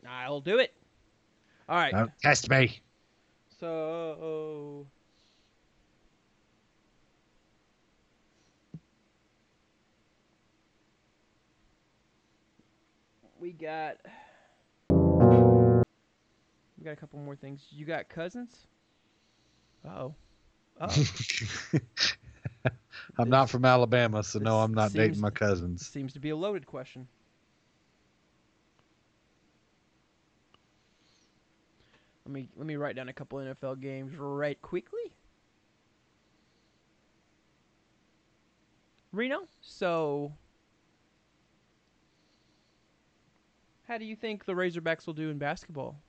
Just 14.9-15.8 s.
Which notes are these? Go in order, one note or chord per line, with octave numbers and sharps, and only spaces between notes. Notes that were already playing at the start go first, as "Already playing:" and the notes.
Already playing: F2 C#3 E3 G3
A#2 F#3 B3